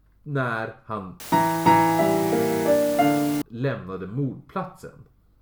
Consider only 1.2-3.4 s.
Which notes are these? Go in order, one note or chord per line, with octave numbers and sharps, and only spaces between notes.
E3 A#5
E3 A#5
G3 E5
A#3
D4 D5
D3 F5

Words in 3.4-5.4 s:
lämnade mordplatsen.